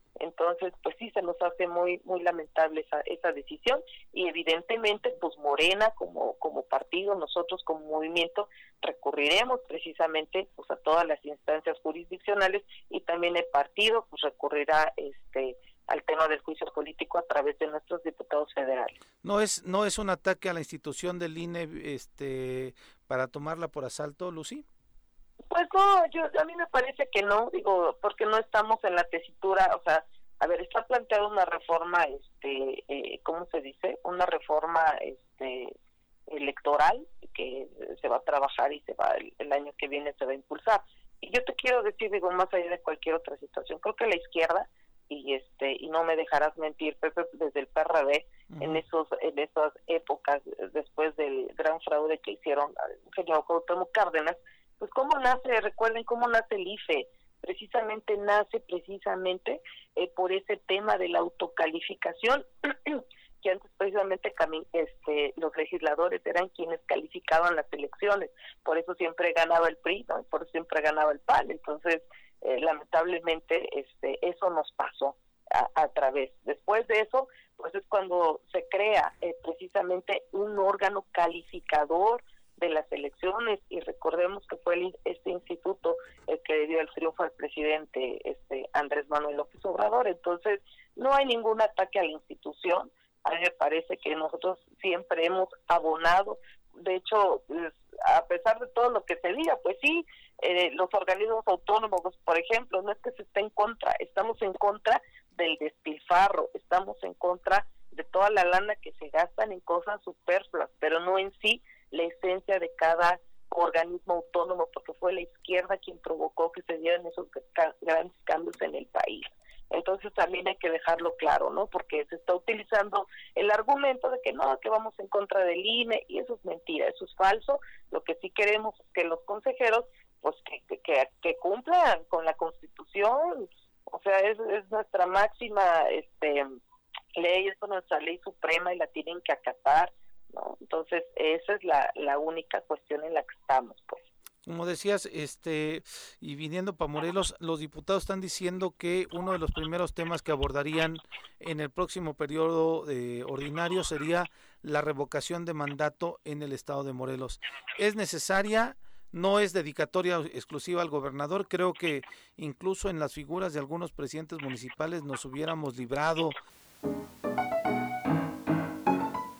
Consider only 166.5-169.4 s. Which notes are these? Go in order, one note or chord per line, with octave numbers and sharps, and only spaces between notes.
E2 C#3 G#3 D4
B1 B2 G#3 D5
F#5
E5
B1 B2 G#3 F#5
G#1 F#2 E3
G#1 F#2 E3
F#1 F#2 C#3 F#3 G#5
A5
B5